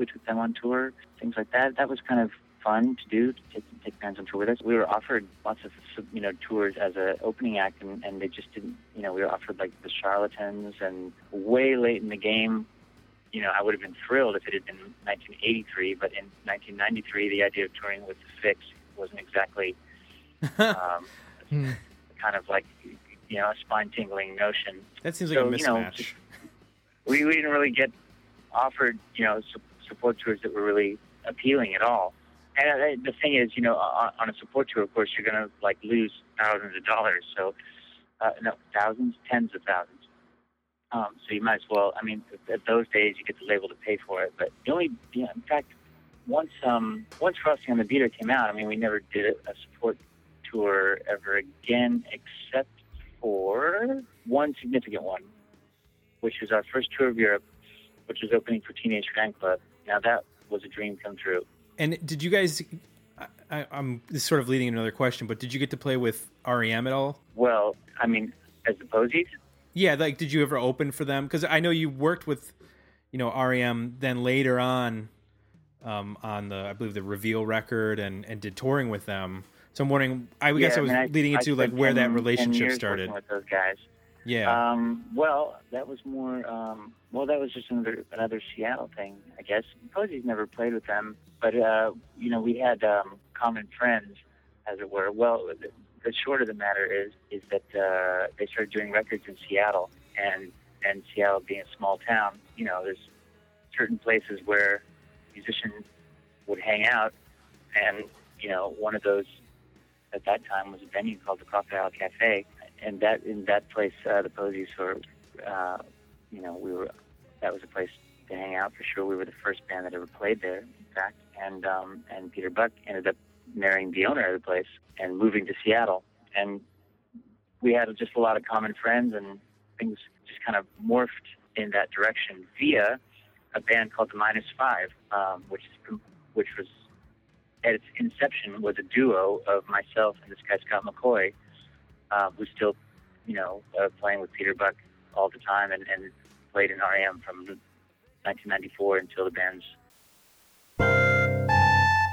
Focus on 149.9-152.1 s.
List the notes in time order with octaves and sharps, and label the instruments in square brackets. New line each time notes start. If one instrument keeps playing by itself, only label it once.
[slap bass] G2 C3 [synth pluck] A#4 C5 G6 [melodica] F5
[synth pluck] F#2 G#5 [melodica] A5